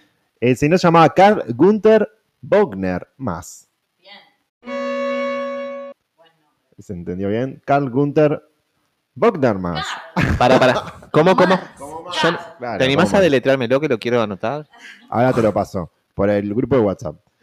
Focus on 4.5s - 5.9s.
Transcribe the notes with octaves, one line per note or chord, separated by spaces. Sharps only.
B3 C#5